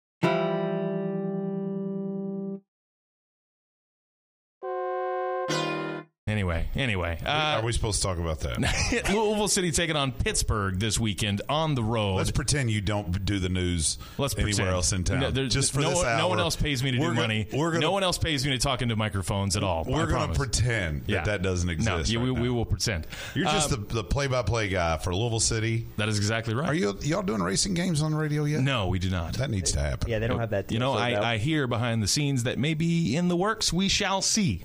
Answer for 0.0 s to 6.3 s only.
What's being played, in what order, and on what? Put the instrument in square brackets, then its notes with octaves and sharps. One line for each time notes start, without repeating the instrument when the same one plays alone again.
[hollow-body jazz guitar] E3 F3 G3 E4
[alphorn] F#4 [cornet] C5
[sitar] D#2 F4 B4 [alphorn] G3